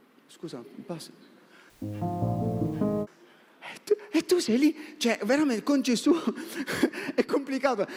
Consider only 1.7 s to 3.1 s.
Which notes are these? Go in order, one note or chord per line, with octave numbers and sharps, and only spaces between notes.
G#2
F3
A#1
A3
D#3
G#3